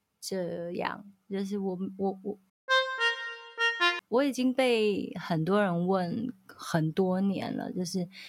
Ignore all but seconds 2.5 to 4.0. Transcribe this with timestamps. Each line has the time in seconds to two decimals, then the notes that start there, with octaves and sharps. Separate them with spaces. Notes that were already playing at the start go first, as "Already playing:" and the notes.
2.70 C5
2.99 A#4
3.59 A#4
3.80 F4